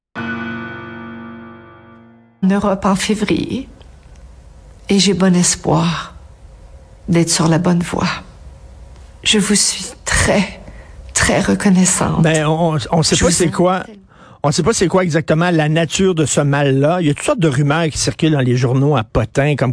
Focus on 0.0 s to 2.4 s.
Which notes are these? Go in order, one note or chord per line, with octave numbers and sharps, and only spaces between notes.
F#1 A#2 F#6